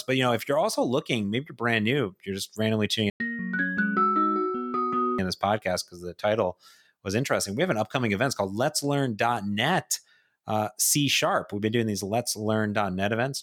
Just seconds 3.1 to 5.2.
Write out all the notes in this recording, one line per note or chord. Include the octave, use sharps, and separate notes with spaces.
A#3 A#6
F#3
F#6
C#4 G#6
G#3 F#6
F#4 E6
D#4 E6
F#4
B3
F#4 D#6
B3 D#6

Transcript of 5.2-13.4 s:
in this podcast because the title was interesting. We have an upcoming event called Let's Learn.net. Uh, C sharp. We've been doing these Let's Learn.net events.